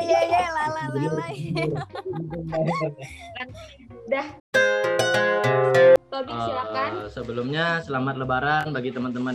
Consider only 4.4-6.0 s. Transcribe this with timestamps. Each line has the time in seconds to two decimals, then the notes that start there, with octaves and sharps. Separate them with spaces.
4.54 G#3 C5
4.84 F3
4.99 F#5
5.14 G#3
5.44 C3
5.75 F3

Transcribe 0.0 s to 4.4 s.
iya iya lala lala. udah